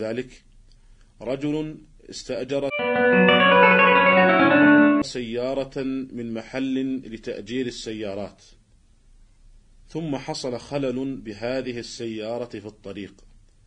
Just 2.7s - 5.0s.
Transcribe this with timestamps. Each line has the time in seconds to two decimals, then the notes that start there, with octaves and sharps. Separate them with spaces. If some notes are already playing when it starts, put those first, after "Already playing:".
Already playing: D5
2.79 B3
2.96 B3
3.13 F#3
3.28 F#3 D5
3.40 C#5
3.46 C#4
3.52 B4
3.62 F#3 A4
3.71 B4
3.78 F#3 C#5
3.87 B4
3.95 C#4 C#5
4.06 C#5
4.12 F#3 F#4
4.29 C#4 E4
4.40 C#4
4.45 D3
4.50 D4
4.62 A3
4.78 A3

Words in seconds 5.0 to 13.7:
سيارة من محل لتأجير السيارات، ثم حصل خلل بهذه السيارة في الطريق،